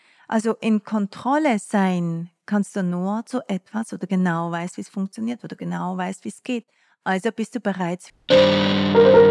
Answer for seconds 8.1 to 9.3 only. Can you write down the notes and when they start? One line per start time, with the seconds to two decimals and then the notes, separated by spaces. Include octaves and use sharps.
8.30 G2 D#3 G3 D4 C5
8.95 A#4
9.05 C5
9.14 A#4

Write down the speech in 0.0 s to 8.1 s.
Also in Kontrolle sein kannst du nur zu etwas, wo du genau weißt, wie es funktioniert, wo du genau weißt, wie es geht. Also bist du bereits